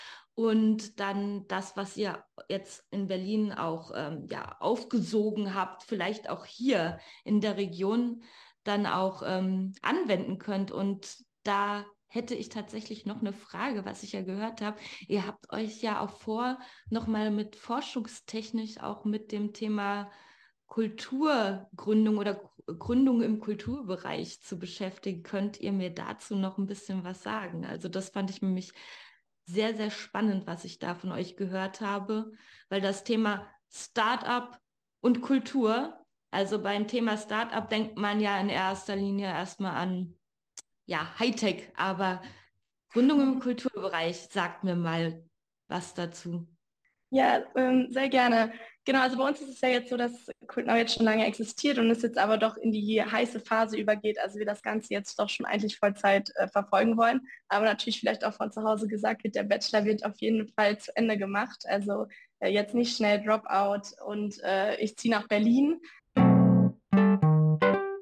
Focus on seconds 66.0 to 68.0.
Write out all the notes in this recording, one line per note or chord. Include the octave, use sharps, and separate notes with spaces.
B2 F#3 A3 C4
G3 A4
D#3
G3 B4 C6
G4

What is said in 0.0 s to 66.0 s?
und dann das, was ihr jetzt in Berlin auch ähm, ja, aufgesogen habt, vielleicht auch hier in der Region dann auch ähm, anwenden könnt. Und da hätte ich tatsächlich noch eine Frage, was ich ja gehört habe. Ihr habt euch ja auch vor, nochmal mit forschungstechnisch auch mit dem Thema Kulturgründung oder Gründung im Kulturbereich zu beschäftigen. Könnt ihr mir dazu noch ein bisschen was sagen? Also das fand ich nämlich sehr, sehr spannend, was ich da von euch gehört habe, weil das Thema Startup und Kultur, also beim Thema Startup denkt man ja in erster Linie erstmal an ja, Hightech, aber Gründung im Kulturbereich, sagt mir mal was dazu. Ja, ähm, sehr gerne. Genau, also bei uns ist es ja jetzt so, dass QuitNow jetzt schon lange existiert und es jetzt aber doch in die heiße Phase übergeht, also wir das Ganze jetzt doch schon eigentlich Vollzeit äh, verfolgen wollen. Aber natürlich vielleicht auch von zu Hause gesagt wird, der Bachelor wird auf jeden Fall zu Ende gemacht. Also äh, jetzt nicht schnell Dropout und äh, ich ziehe nach Berlin,